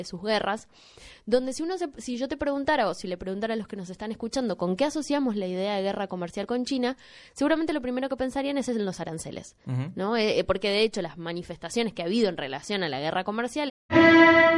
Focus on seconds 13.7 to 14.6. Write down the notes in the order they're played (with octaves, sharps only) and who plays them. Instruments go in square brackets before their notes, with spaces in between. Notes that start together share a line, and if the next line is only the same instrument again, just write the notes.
[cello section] E4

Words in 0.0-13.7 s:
sus guerras, donde si uno si yo te preguntara o si le preguntara a los que nos están escuchando con qué asociamos la idea de guerra comercial con China, seguramente lo primero que pensarían es en los aranceles, ¿no? Eh, porque de hecho las manifestaciones que ha habido en relación a la guerra comercial